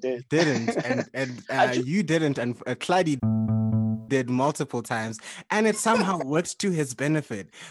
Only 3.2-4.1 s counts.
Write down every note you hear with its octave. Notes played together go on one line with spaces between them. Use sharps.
A2
A2
A2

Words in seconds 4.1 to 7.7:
did multiple times and it somehow worked to his benefit